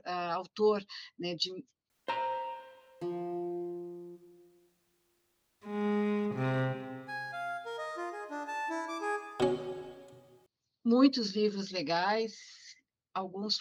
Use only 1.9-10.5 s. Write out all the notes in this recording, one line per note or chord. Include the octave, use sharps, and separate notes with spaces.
C5 A#5
F3
G#3
C3
G#5
F5
A#4
D#5
F4
G#4
D4
A5
E4
D6
G#4
B2 C#4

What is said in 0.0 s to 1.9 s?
uh, autor né, de